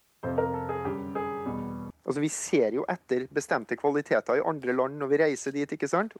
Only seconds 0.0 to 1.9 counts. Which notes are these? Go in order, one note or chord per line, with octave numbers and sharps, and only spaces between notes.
F2 C3 F3 C5
A#4
A4
G#4
F#2 D3 G3 G4
G#4
E2 B2 G3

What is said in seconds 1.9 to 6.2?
altså vi ser jo etter bestemte kvaliteter i andre land når vi reiser dit. ikke sant?